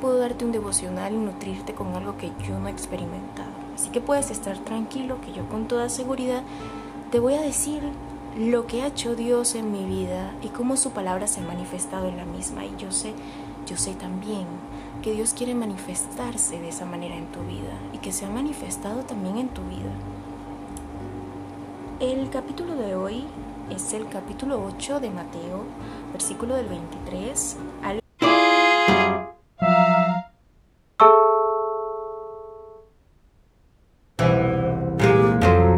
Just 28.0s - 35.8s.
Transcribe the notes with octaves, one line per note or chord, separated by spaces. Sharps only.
E4 F4 G#4 D5
F#2 G3
F3 F#3 E5 F5 A#5
G#4 A4 E5 A5 C#6 E6
E1 C2 E3 B3 C5
A#2 G#3 A#3 G4
F2 F3 F#3 A4 C5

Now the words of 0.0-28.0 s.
puedo darte un devocional y nutrirte con algo que yo no he experimentado. Así que puedes estar tranquilo que yo con toda seguridad te voy a decir lo que ha hecho Dios en mi vida y cómo su palabra se ha manifestado en la misma. Y yo sé, yo sé también que Dios quiere manifestarse de esa manera en tu vida y que se ha manifestado también en tu vida. El capítulo de hoy es el capítulo 8 de Mateo, versículo del 23 al